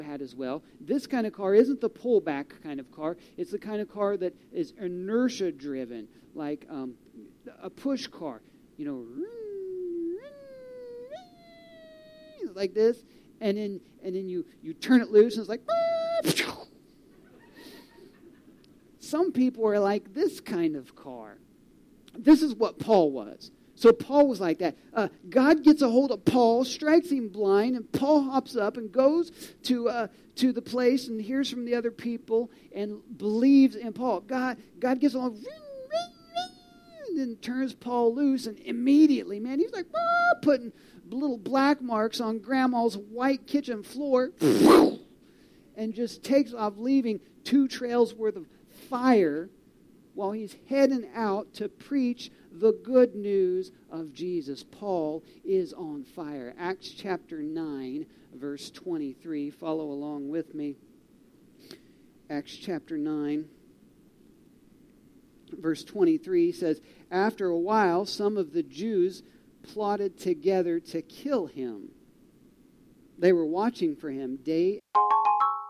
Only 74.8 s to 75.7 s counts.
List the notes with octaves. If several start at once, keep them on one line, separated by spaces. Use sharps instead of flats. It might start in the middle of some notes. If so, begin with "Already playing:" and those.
G#4 D#5 F#5 G#5 C6
A5 C#6
G#5 C6
C#6 E6